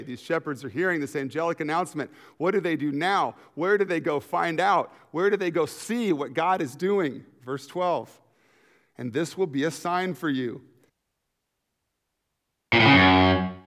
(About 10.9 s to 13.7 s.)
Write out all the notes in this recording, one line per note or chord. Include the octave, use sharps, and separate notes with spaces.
A#2
A2
C#3
F#2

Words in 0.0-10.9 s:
these shepherds are hearing this angelic announcement. What do they do now? Where do they go find out? Where do they go see what God is doing? Verse 12. And this will be a sign for you.